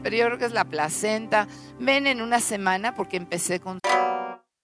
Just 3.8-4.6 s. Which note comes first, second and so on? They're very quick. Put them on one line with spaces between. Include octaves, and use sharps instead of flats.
G3 A#3 B3 F#3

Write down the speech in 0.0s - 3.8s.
pero yo creo que es la placenta, ven en una semana porque empecé con